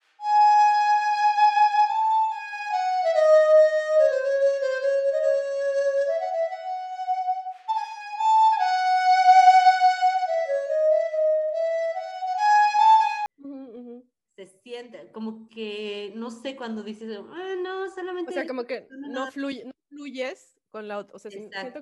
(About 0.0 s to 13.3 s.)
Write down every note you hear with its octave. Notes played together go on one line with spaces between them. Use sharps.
G#5
A5
G#5
F#5
E5
D#5
D#5
C#5
C5
C#5
C#5
C5
C#5
C#5
D#5
C#5
E5
F#5
E5
F#5
A5
G#5
A5
G#5
F#5
F#5
E5
C#5
D#5
E5
D#5
D#5
E5
F#5
F#5
G#5
A5
G#5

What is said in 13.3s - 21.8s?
Ujú. Se siente, como que, no sé, cuando dices, ah, no, solamente... O sea, como que no, no, no, no". fluye, no fluyes con la otra, o sea, si- siento Exacto.